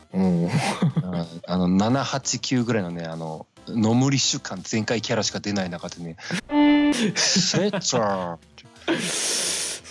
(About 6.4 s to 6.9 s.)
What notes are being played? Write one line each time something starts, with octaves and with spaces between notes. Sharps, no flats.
D4